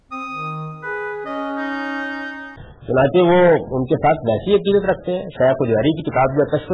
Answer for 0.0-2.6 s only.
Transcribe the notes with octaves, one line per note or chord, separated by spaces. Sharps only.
C4 D#6
D#3
G#4 B4
C#4 D#5
D#4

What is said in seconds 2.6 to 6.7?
چنانچہ وہ ان کے ساتھ ویسی عقیدت رکھتے ہیں۔ شیخ الجاری کی کتاب جو تشفل